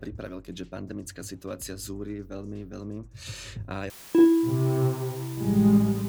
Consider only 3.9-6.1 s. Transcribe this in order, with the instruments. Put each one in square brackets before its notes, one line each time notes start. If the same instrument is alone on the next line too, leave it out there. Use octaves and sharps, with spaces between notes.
[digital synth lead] E4
[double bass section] C3
A1 G3 G#3